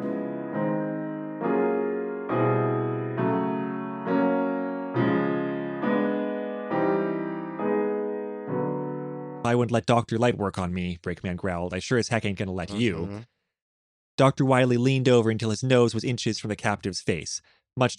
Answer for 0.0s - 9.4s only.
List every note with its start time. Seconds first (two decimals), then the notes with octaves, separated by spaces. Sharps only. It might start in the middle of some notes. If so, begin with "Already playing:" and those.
Already playing: C#3 F3 G#3 B3 E4
0.52 D#3 G#3 C4 D#4
1.40 F#3 A#3 C#4 F4 G#4
2.29 B2 G3 C4 E4 G#4
3.17 C#3 F#3 A3
4.05 F#3 A#3 C#4
4.94 C#3 F3 G#3
5.82 G#3 B3 D4
6.70 E3 G3 C4 D#4 G4
7.59 G#3 B3 D#4 G#4
8.47 D3 F#3 B3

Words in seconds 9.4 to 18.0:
i wouldn't let dr light work on me breakman growled i sure as heck ain't gonna let you Mhm. Dr. Wily leaned over until his nose was inches from the captive's face, much